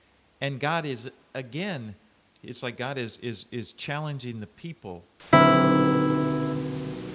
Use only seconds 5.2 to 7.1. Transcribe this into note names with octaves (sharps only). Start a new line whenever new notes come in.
D#1 B1 D3 C4 E4 F6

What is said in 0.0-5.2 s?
and God is again, it's like God is, is, is challenging the people